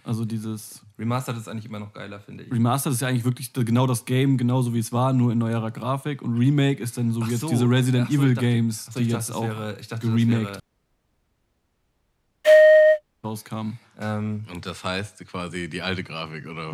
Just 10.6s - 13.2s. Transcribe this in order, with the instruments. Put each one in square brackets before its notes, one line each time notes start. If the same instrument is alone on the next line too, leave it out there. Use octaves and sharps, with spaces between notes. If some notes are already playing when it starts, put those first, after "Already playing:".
[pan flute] D#5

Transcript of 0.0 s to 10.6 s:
Also dieses Remastered ist eigentlich immer noch geiler, finde ich. Remastered ist ja eigentlich wirklich genau das Game, genauso wie es war, nur in neuerer Grafik. Und Remake ist dann so wie Ach jetzt so. diese Resident so, Evil dachte- Games, so, die dachte, jetzt auch wäre- ich dachte, geremaked